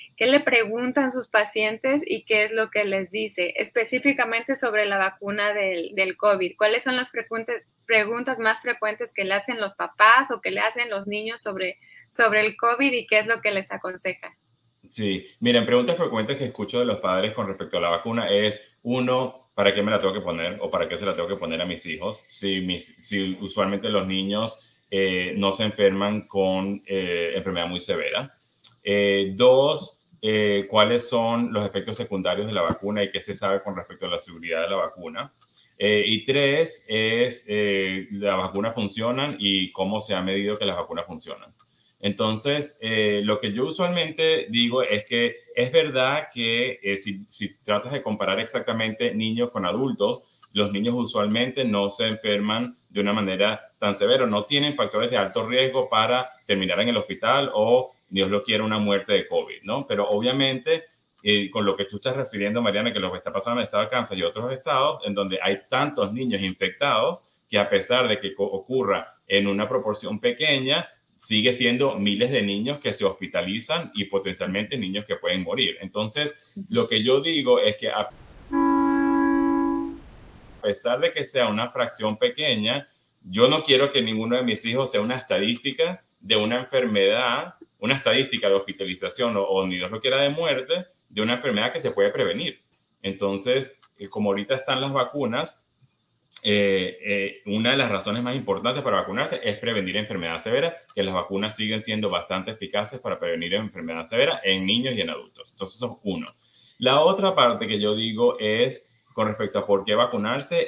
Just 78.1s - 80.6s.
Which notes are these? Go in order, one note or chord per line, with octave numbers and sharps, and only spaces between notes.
C#4 E4